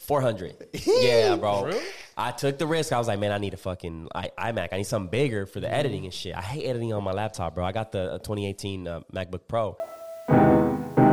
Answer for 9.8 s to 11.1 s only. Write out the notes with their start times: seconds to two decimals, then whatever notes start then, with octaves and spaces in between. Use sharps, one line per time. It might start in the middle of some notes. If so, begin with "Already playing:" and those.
Already playing: E5
10.28 E2 C3 D#3 G#3 B3
10.97 C3 D#3 G#3